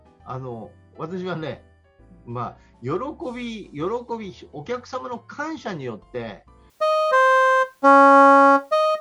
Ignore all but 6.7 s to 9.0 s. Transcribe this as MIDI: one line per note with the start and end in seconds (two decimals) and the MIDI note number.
6.81 7.11 75
7.12 7.62 72
7.83 8.56 61
8.72 8.94 75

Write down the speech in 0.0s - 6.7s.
あの、私はね、まあ、喜び、喜び、お客様の感謝によって、